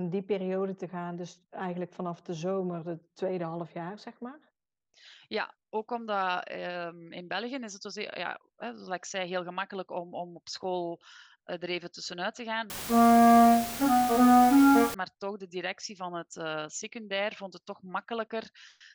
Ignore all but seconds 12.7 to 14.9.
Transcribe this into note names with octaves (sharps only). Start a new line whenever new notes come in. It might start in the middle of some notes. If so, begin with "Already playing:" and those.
A#3
C#4
B3
A#3
B3
C#4
A#3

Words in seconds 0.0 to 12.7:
in die periode te gaan? Dus eigenlijk vanaf de zomer, het tweede half jaar, zeg maar? Ja, ook omdat um, in België is het dus, ja, zoals ik zei, heel gemakkelijk om, om op school er even tussenuit te gaan.